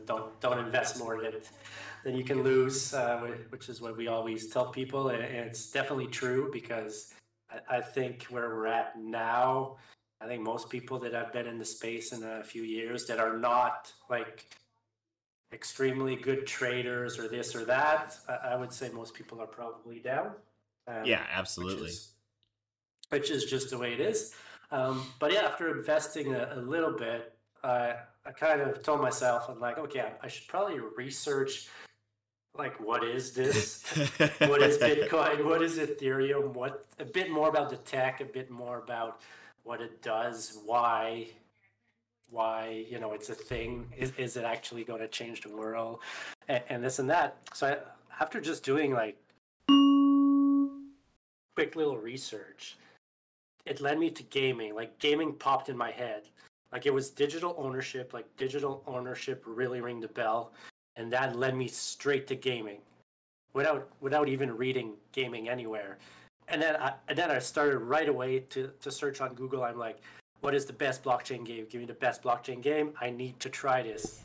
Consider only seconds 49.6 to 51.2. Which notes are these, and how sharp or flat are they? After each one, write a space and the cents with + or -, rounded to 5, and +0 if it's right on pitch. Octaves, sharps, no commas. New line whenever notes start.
C#4 +15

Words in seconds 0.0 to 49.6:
Don't don't invest more than than you can lose, uh, which is what we always tell people, and it's definitely true because I, I think where we're at now, I think most people that have been in the space in a few years that are not like extremely good traders or this or that, I, I would say most people are probably down. Um, yeah, absolutely. Which is, which is, just the way it is. Um, but yeah, after investing a, a little bit, uh, I kind of told myself, I'm like, okay, I should probably research like what is this? what is Bitcoin? What is Ethereum? What a bit more about the tech, a bit more about what it does, why why you know it's a thing is, is it actually going to change the world and, and this and that so I, after just doing like